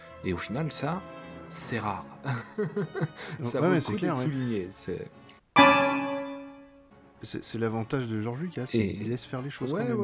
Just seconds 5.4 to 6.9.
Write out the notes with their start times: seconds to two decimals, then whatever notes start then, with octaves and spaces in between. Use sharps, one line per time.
5.56 C#4 G#5 A5 B5 D6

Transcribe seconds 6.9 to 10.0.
C'est l'avantage de George Lucas, Et- il laisse faire les choses Ouais, quand même, ouais,